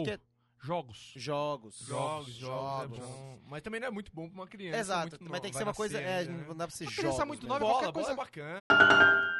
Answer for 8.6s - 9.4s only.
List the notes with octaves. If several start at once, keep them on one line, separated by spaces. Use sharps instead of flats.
F6
F#6
F6
G6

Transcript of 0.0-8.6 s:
que é Jogos. jogos. Jogos, jogos, é bom. Mas também não é muito bom pra uma criança. Exato, muito mas tem que ser uma coisa. É, né? não dá pra ser Uma jogos. criança muito né? nova, Bola, qualquer bola coisa- é bacana.